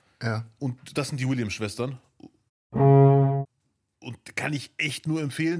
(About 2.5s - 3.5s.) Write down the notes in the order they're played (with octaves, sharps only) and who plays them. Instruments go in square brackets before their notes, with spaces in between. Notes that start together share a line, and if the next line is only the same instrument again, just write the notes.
[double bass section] C#3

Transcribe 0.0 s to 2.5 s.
Ja. Und das sind die Williams-Schwestern.